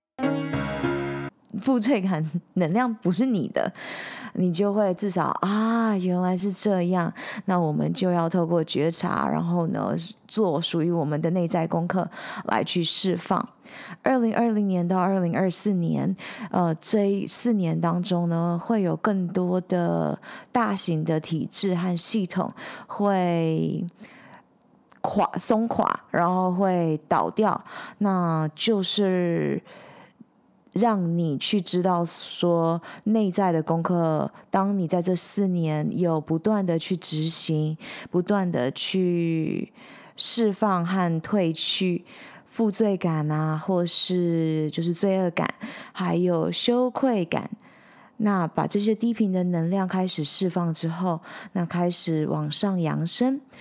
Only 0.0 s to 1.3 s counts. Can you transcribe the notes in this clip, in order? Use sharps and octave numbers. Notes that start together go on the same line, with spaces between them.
C4
D#3 C#4
C#2
C#3 F4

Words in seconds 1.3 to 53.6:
负罪感能量不是你的，你就会至少啊，原来是这样。那我们就要透过觉察，然后呢，做属于我们的内在功课来去释放。二零二零年到二零二四年，呃，这四年当中呢，会有更多的大型的体制和系统会垮松垮，然后会倒掉，那就是让你去知道说内在的功课。当你在这四年有不断的去执行，不断的去释放和褪去。负罪感啊，或是就是罪恶感，还有羞愧感。那把这些低频的能量开始释放之后，那开始往上扬升，